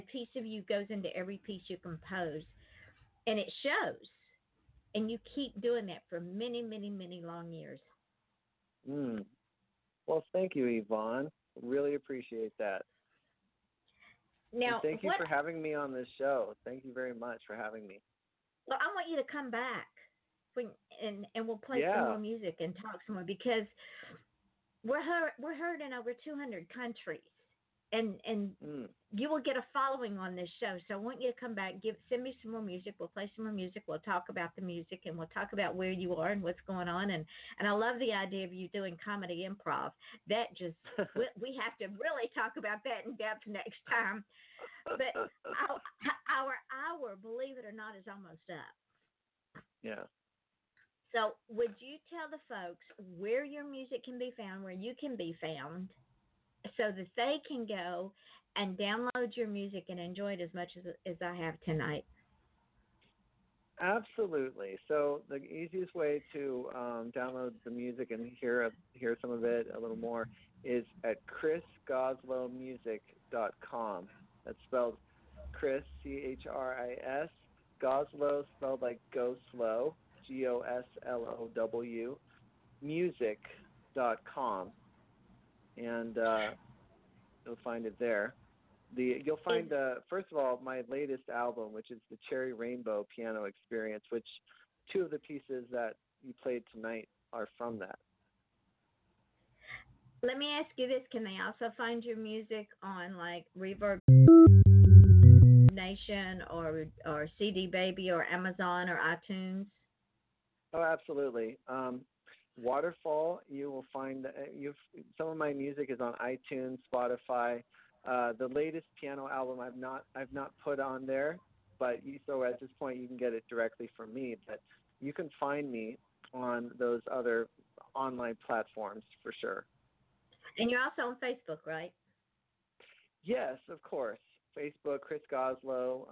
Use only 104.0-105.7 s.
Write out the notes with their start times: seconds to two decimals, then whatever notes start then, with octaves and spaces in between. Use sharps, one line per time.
104.08 C3
104.28 E4
104.47 G2
104.66 G2
104.84 F#2
105.04 F#2
105.23 B2
105.42 B2